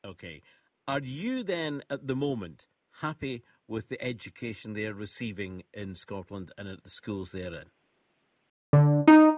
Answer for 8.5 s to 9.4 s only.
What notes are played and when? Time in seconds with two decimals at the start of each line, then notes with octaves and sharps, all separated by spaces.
8.73 D3
9.08 D#4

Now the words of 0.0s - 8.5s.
Okay. Are you then at the moment happy with the education they are receiving in Scotland and at the schools they're in?